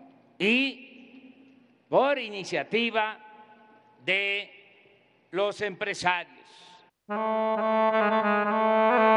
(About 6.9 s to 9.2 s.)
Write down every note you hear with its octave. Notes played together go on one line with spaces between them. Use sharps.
G#3
A3
G#3
A3
A3
G#3
A3
G#3
G#3
A3
B3
A3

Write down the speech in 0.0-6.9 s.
y por iniciativa de los empresarios.